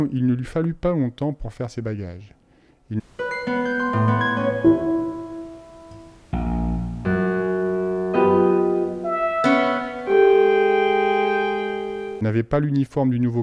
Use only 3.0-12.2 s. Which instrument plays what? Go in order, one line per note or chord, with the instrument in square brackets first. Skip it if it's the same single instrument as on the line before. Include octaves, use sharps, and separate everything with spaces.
[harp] B4
C7
B3
G6
C6
A2
B3
G#6
C#4
[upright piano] E4
[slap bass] A#1
[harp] F#2
B3 F4 G4 D#5
[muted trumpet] E5
[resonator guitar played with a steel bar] B3 C#4
[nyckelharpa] G#3 G5 [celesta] G4 A4